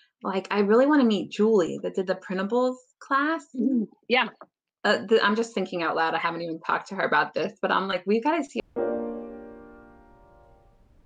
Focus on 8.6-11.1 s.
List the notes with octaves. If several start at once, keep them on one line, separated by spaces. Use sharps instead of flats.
A#3 D4 F4 G4 C#5 D5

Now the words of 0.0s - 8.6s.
Like, I really want to meet Julie that did the printables class. Mm, yeah uh, the, I'm just thinking out loud. I haven't even talked to her about this, but I'm like, we got to see